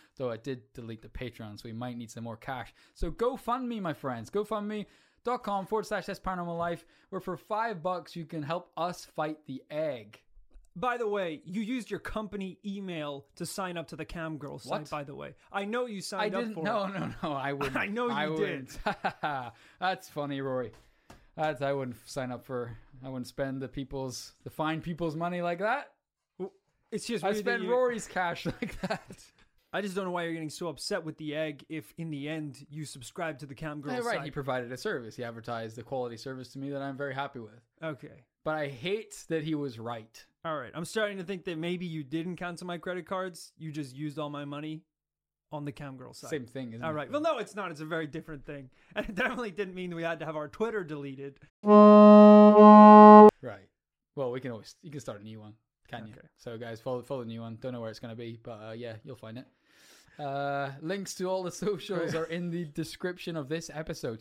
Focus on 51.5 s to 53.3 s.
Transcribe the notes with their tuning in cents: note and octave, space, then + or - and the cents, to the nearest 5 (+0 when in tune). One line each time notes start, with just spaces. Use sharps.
G#3 +15
G#3 +30